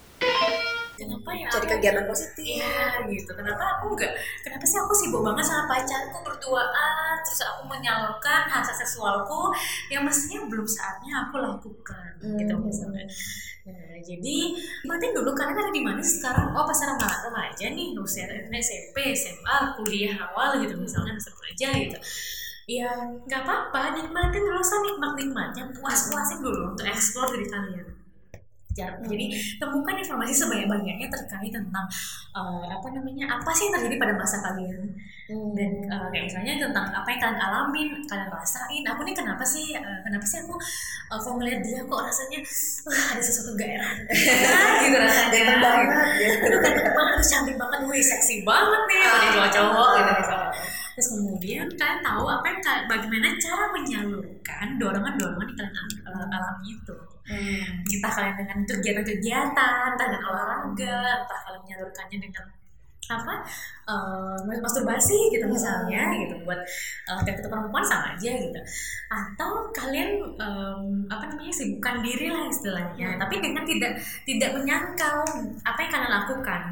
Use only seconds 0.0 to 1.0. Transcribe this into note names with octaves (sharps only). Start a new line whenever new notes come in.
B4
A#4
C6
E5
A#4